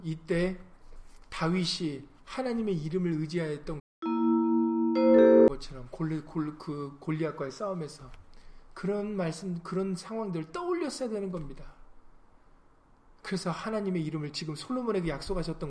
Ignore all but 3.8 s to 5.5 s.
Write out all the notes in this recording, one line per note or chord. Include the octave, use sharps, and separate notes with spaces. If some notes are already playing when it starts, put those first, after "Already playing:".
A#3 E4
A#3 E4 C5
A4
G4